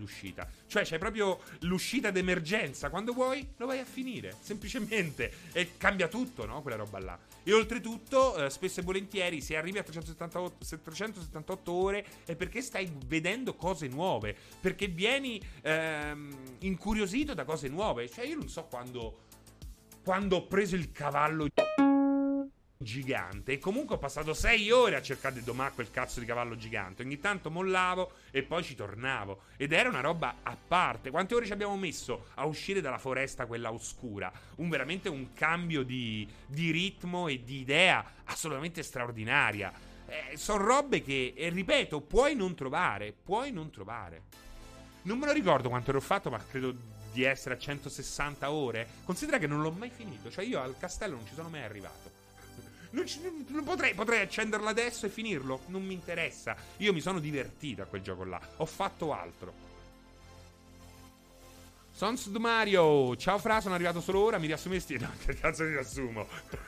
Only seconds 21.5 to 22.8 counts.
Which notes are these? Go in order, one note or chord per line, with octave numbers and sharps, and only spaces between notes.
D#5
C#4